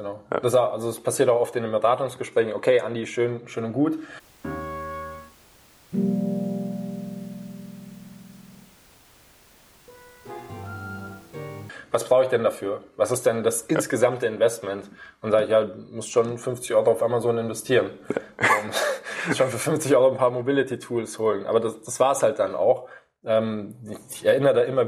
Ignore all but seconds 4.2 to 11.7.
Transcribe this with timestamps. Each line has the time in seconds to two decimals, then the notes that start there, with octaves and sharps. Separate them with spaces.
4.45 D#2 C#5
5.92 C3 F3 G3 A#3
9.88 B4
10.26 B2 B3 F4 G4 G#4
10.49 G2 E3 B3 F4 A4 G5
10.65 A2 F6
11.33 G#2 D3 D4 G4 A#4 C#5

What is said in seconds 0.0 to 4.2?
genau. Das, ist auch- also es passiert auch oft in den Beratungsgesprächen, okay, Andi, schön, schön und gut.